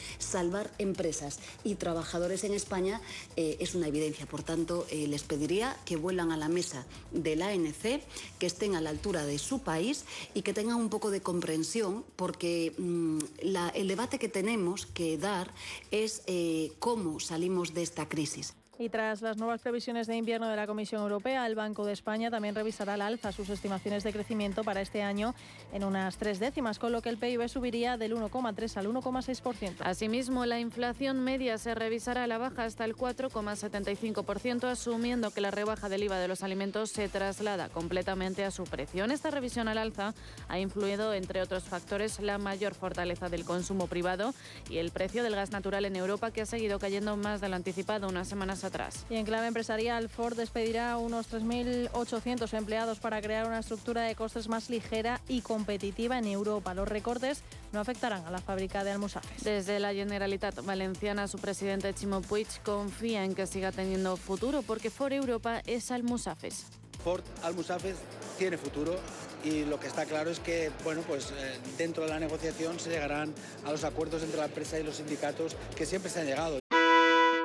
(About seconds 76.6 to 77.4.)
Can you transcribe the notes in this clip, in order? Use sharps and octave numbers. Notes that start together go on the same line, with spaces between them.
E4 B4